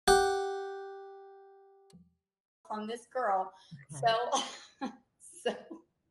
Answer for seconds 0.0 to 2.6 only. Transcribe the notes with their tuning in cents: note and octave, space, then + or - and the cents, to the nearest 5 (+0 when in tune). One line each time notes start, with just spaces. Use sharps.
G4 +0 F#5 +0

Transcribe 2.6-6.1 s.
from this girl. So, so